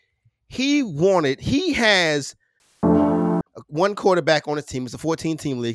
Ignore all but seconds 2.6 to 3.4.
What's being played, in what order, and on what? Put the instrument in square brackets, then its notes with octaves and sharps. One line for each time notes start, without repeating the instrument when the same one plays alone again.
[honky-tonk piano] F2 F3 A3 D4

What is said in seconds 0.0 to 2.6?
He wanted, he has